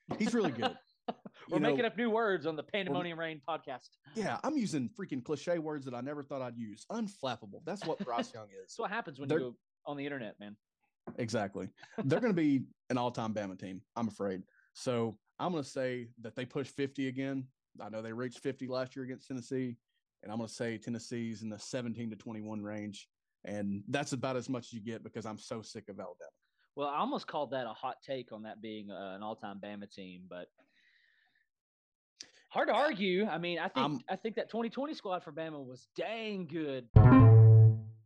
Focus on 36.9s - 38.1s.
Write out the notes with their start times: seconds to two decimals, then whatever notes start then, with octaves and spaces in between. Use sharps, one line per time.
36.96 G#2
37.04 B2
37.12 C4
37.19 A2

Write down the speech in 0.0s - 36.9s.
He's really good. We're know, making up new words on the Pandemonium Reigns podcast. Yeah, I'm using freaking cliche words that I never thought I'd use. Unflappable. That's what Bryce Young is. That's what happens when They're- you go on the internet, man. Exactly. They're going to be an all-time Bama team, I'm afraid. So I'm going to say that they push 50 again. I know they reached 50 last year against Tennessee, and I'm going to say Tennessee's in the 17 to 21 range, and that's about as much as you get because I'm so sick of Alabama. Well, I almost called that a hot take on that being uh, an all-time Bama team, but hard to argue. I mean, I think I'm- I think that 2020 squad for Bama was dang good,